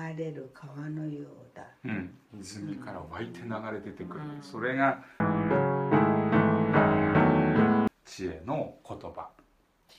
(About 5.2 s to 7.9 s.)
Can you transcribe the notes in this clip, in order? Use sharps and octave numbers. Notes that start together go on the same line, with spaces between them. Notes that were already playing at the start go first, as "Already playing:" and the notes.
Already playing: A1 G#2 E3
C#3 F#3 C#4
G#2 D#3 A3 E4 G#4
G#1 G#2 E3 A3
G#1 F#2 D#3 G#3 D#4
E2 D#3 F#3 A3
A2 G#3 B3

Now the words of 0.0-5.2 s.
れる川のようだ。うん、泉から湧いて流れ出てくる、それが